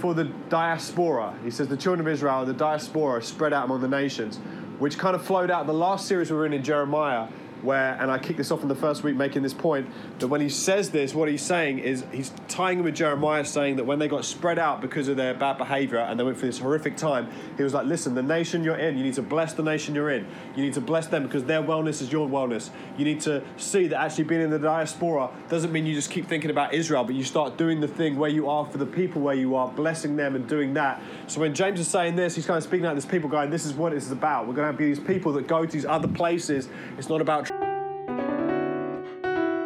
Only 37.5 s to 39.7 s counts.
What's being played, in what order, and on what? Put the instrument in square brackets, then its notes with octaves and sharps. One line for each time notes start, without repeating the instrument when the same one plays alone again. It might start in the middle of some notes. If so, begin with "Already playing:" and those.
Already playing: [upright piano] F#4 G4
G4
B3
C#4
D4
E4
F#4
F#4
E4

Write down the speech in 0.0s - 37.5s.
for the diaspora. He says the children of Israel, the diaspora, spread out among the nations, which kind of flowed out the last series we were in in Jeremiah where, and I kicked this off in the first week making this point, that when he says this, what he's saying is he's tying it with Jeremiah saying that when they got spread out because of their bad behavior and they went through this horrific time, he was like, listen, the nation you're in, you need to bless the nation you're in. You need to bless them because their wellness is your wellness. You need to see that actually being in the diaspora doesn't mean you just keep thinking about Israel, but you start doing the thing where you are for the people where you are, blessing them and doing that. So when James is saying this, he's kind of speaking out to this people going, this is what it's about. We're going to be these people that go to these other places. It's not about